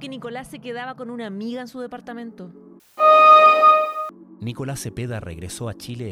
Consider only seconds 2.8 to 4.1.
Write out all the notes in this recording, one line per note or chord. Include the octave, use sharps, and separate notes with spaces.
D#5 D#6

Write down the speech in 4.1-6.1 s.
Nicolás Cepeda regresó a Chile